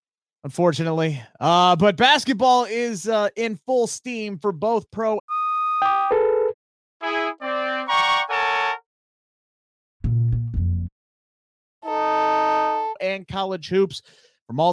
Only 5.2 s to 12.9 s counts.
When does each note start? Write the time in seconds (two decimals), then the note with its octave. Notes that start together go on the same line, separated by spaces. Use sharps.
5.30 D#6
5.82 G5 D6
6.11 G#4 A4 B4
7.02 E4 G#4
7.42 C4 D5
7.88 D5 F#5 G5 A#5 C#6
8.30 A4 A#4 C#5 F#5 G#5 A5
10.04 A#2 C#3
10.32 A#2
10.54 F#1 F2
11.86 D#4 A4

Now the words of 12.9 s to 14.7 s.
and college hoops. From all